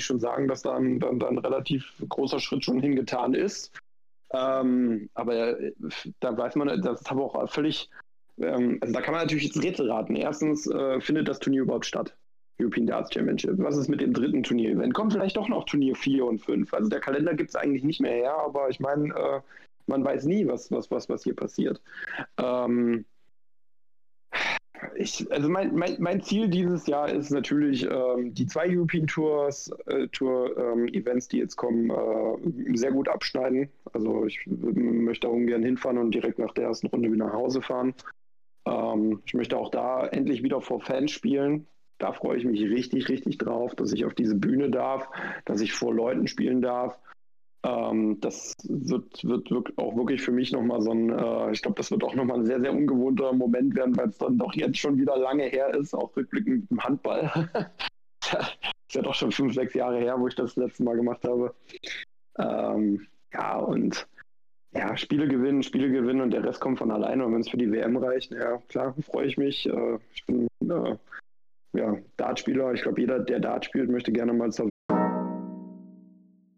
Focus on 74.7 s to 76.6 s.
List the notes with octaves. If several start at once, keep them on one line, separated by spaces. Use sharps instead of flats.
F#3 G#3 B3 D#4 A4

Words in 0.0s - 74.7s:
schon sagen, dass da ein, dann, dann relativ großer Schritt schon hingetan ist. Ähm, aber äh, da weiß man, das ist aber auch völlig, ähm, also da kann man natürlich jetzt Rätsel raten. Erstens, äh, findet das Turnier überhaupt statt? European Darts Championship. Was ist mit dem dritten Turnier-Event? Kommt vielleicht doch noch Turnier 4 und 5. Also der Kalender gibt es eigentlich nicht mehr her, aber ich meine, äh, man weiß nie, was, was, was, was hier passiert. Ähm, ich, also mein, mein, mein Ziel dieses Jahr ist natürlich ähm, die zwei European Tours, äh, Tour ähm, Events, die jetzt kommen, äh, sehr gut abschneiden. Also ich möchte da ungern hinfahren und direkt nach der ersten Runde wieder nach Hause fahren. Ähm, ich möchte auch da endlich wieder vor Fans spielen. Da freue ich mich richtig, richtig drauf, dass ich auf diese Bühne darf, dass ich vor Leuten spielen darf. Ähm, das wird, wird auch wirklich für mich nochmal so ein, äh, ich glaube, das wird auch nochmal ein sehr, sehr ungewohnter Moment werden, weil es dann doch jetzt schon wieder lange her ist, auch rückblickend im Handball. ist ja doch schon fünf, sechs Jahre her, wo ich das, das letzte Mal gemacht habe. Ähm, ja, und ja, Spiele gewinnen, Spiele gewinnen und der Rest kommt von alleine. Und wenn es für die WM reicht, ja, klar, freue ich mich. Äh, ich bin äh, ja, Dartspieler. Ich glaube, jeder, der Dart spielt, möchte gerne mal zur